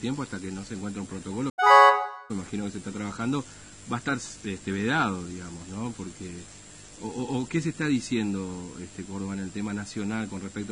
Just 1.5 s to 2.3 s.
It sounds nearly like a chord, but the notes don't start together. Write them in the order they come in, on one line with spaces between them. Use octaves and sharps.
F#5 G#4 B5 C#5